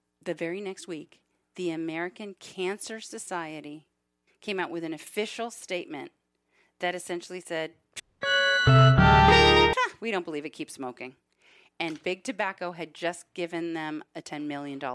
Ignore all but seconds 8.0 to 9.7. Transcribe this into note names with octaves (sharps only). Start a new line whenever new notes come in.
C#5 F#6 B6
C3 A4 E5
D1 D3 F#3 G#3 G4 A5 F6
D#4 F4 G#4 A#4 A#5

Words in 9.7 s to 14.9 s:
"We don't believe it. Keep smoking." And Big Tobacco had just given them a $10 million